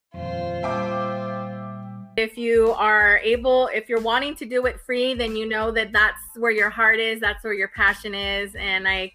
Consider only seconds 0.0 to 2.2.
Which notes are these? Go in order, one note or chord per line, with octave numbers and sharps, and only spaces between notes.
D#1 F2 F4 C5
A#2 G3 E5 G5 D6